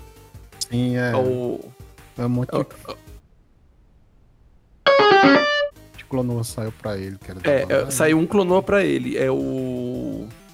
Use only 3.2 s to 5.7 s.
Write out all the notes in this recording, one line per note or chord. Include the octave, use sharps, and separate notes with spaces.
C#5
G#4
G4
C#4
D5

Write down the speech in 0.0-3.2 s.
Sim, é. É o, É muito é o-